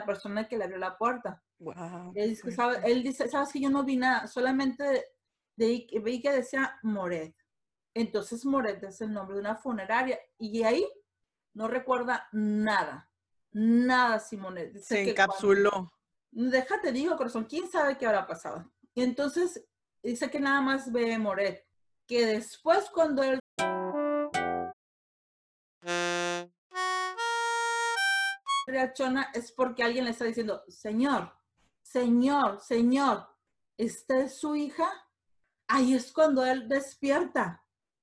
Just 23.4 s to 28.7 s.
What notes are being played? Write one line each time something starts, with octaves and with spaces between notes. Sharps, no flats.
F#3 E4 G5
D4
F2 G4 F#5
F3
F#4
A#4
G5
C#6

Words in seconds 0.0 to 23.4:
persona que le abrió la puerta. él, dice, ¿sabes? que yo no vi nada, solamente de, vi que decía Moret. Entonces Moret es el nombre de una funeraria y ahí no recuerda nada. Nada, Simone. Se encapsuló. déjate, digo, corazón, ¿quién sabe qué habrá pasado? Y entonces dice que nada más ve Moret, que después cuando él